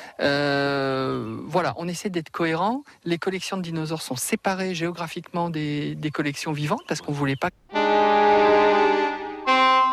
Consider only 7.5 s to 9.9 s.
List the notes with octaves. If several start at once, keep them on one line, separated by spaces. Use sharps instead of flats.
G#3 D4 D#4 G4 G#4
C4 C6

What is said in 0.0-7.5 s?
Voilà, on essaie d'être cohérent. Les collections de dinosaures sont séparées géographiquement des, des collections vivantes parce qu'on voulait pas